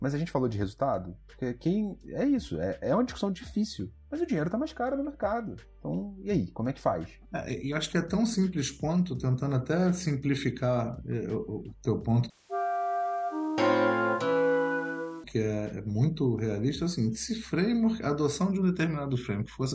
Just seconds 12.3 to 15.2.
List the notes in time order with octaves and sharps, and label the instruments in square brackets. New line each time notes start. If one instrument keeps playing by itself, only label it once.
[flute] G4 [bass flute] F5
[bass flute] D#4
[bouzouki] A2 C4 C#4 [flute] F4
[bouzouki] E3 [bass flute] C#4 [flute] B4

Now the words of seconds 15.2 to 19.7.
que é, é muito realista, assim, se framework, a adoção de um determinado framework fosse